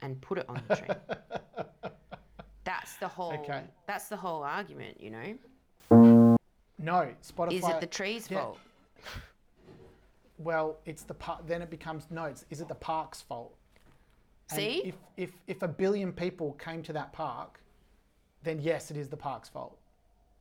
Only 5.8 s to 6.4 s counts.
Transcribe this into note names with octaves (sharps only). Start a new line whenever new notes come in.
A#2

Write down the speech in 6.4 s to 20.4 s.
No, Spotify. Is it the tree's Yeah. fault? Well, it's the par- then it becomes no. It's, is it the park's fault? And See? if, if if a billion people came to that park, then yes, it is the park's fault.